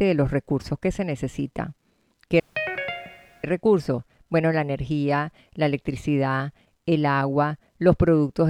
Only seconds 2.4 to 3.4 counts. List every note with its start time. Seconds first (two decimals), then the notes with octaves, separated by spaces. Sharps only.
2.56 D#5
2.67 F#4
2.78 C#5
2.88 F5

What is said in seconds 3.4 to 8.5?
recursos? Bueno, la energía, la electricidad, el agua, los productos